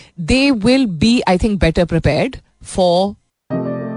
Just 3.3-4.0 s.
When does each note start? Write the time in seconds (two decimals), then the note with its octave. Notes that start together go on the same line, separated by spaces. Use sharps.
3.50 C3 F3 A3 D#5
3.65 D5
3.81 A3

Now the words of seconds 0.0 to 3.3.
they will be I think better prepared for